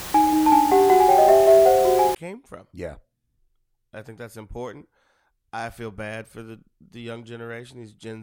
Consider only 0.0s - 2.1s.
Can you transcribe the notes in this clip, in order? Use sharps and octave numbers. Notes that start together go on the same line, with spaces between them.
D#4 G#5
D#4
A5
D4 G#5
G4 F#5
F#4 F#5
G#5
C#5 G5
D#5
G4 E5
G4 E5
C5 F#5
F#4
G#5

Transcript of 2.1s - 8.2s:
came from. Yeah. I think that's important. I feel bad for the the young generation, these Gen